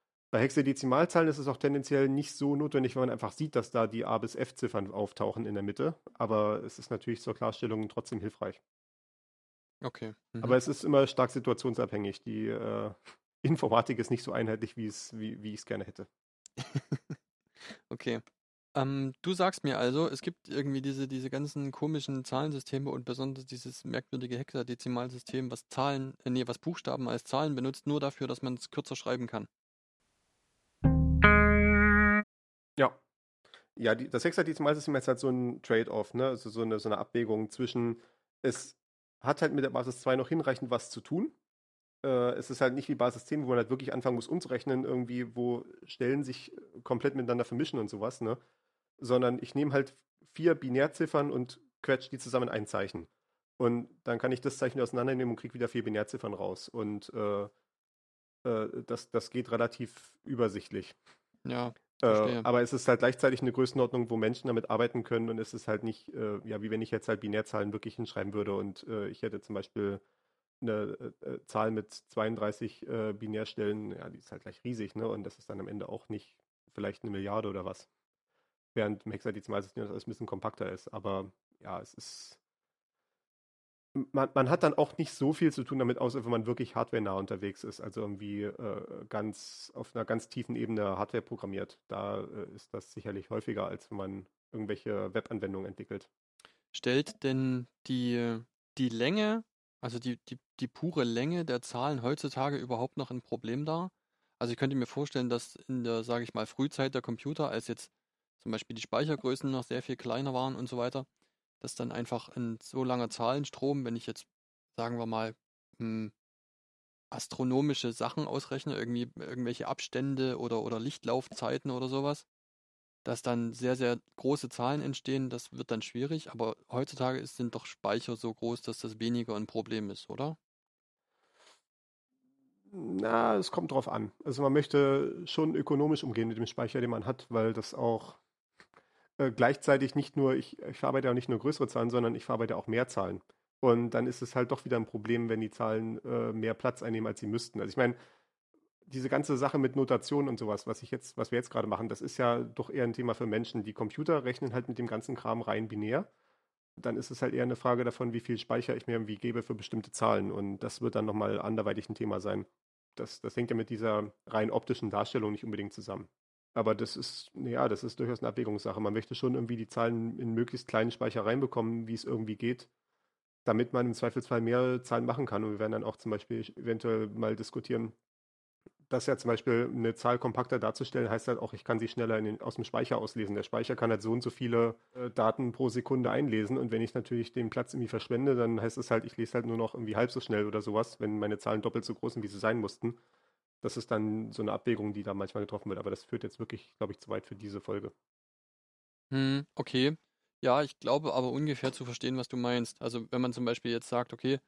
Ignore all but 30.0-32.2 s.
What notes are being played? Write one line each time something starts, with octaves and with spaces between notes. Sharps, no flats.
D1 D#3 C4
G#3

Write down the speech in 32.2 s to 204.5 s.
Ja. Ja, die, das Hexadezimalsystem ist halt so ein Trade-off, ne? Also so eine, so eine Abwägung zwischen, es hat halt mit der Basis 2 noch hinreichend was zu tun. Äh, es ist halt nicht wie Basis 10, wo man halt wirklich anfangen muss umzurechnen, irgendwie, wo Stellen sich komplett miteinander vermischen und sowas, ne? Sondern ich nehme halt vier Binärziffern und quetsche die zusammen in ein Zeichen. Und dann kann ich das Zeichen auseinandernehmen und kriege wieder vier Binärziffern raus. Und äh, äh, das, das geht relativ übersichtlich. Ja, Äh, Verstehe. aber es ist halt gleichzeitig eine Größenordnung, wo Menschen damit arbeiten können und es ist halt nicht, äh, ja, wie wenn ich jetzt halt Binärzahlen wirklich hinschreiben würde und äh, ich hätte zum Beispiel eine äh, äh, Zahl mit 32 äh, Binärstellen, ja, die ist halt gleich riesig, ne? Und das ist dann am Ende auch nicht vielleicht eine Milliarde oder was. Während im Hexadezimalsystem das alles ein bisschen kompakter ist. Aber ja, es ist. Man, man hat dann auch nicht so viel zu tun damit, außer wenn man wirklich hardware-nah unterwegs ist, also irgendwie äh, ganz auf einer ganz tiefen Ebene Hardware programmiert. Da äh, ist das sicherlich häufiger, als wenn man irgendwelche Webanwendungen entwickelt. Stellt denn die, die Länge, also die, die, die pure Länge der Zahlen heutzutage überhaupt noch ein Problem dar? Also ich könnte mir vorstellen, dass in der, sage ich mal, Frühzeit der Computer, als jetzt zum Beispiel die Speichergrößen noch sehr viel kleiner waren und so weiter, dass dann einfach ein so langer Zahlenstrom, wenn ich jetzt, sagen wir mal, hm, astronomische Sachen ausrechne, irgendwie irgendwelche Abstände oder, oder Lichtlaufzeiten oder sowas, dass dann sehr, sehr große Zahlen entstehen, das wird dann schwierig, aber heutzutage ist, sind doch Speicher so groß, dass das weniger ein Problem ist, oder? Na, es kommt drauf an. Also man möchte schon ökonomisch umgehen mit dem Speicher, den man hat, weil das auch äh, gleichzeitig nicht nur, ich, ich verarbeite auch nicht nur größere Zahlen, sondern ich verarbeite auch mehr Zahlen. Und dann ist es halt doch wieder ein Problem, wenn die Zahlen äh, mehr Platz einnehmen, als sie müssten. Also ich meine, diese ganze Sache mit Notation und sowas, was ich jetzt, was wir jetzt gerade machen, das ist ja doch eher ein Thema für Menschen. Die Computer rechnen halt mit dem ganzen Kram rein binär. Dann ist es halt eher eine Frage davon, wie viel Speicher ich mir irgendwie gebe für bestimmte Zahlen. Und das wird dann nochmal anderweitig ein Thema sein. Das, das hängt ja mit dieser rein optischen Darstellung nicht unbedingt zusammen. Aber das ist, ja, das ist durchaus eine Abwägungssache. Man möchte schon irgendwie die Zahlen in möglichst kleinen Speicher reinbekommen, wie es irgendwie geht, damit man im Zweifelsfall mehr Zahlen machen kann. Und wir werden dann auch zum Beispiel eventuell mal diskutieren, dass ja zum Beispiel eine Zahl kompakter darzustellen, heißt halt auch, ich kann sie schneller den, aus dem Speicher auslesen. Der Speicher kann halt so und so viele äh, Daten pro Sekunde einlesen und wenn ich natürlich den Platz irgendwie verschwende, dann heißt es halt, ich lese halt nur noch irgendwie halb so schnell oder sowas, wenn meine Zahlen doppelt so groß sind, wie sie sein mussten. Das ist dann so eine Abwägung, die da manchmal getroffen wird, aber das führt jetzt wirklich, glaube ich, zu weit für diese Folge. Hm, okay. Ja, ich glaube aber ungefähr zu verstehen, was du meinst. Also wenn man zum Beispiel jetzt sagt, okay,